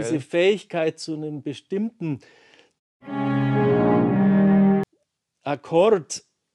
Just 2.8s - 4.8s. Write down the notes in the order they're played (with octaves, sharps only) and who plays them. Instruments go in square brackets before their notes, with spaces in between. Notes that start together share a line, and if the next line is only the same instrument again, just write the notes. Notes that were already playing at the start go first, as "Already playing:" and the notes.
[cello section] C3 G#3 C#4
[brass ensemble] A#1 G#2
[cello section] D#3 [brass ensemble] G3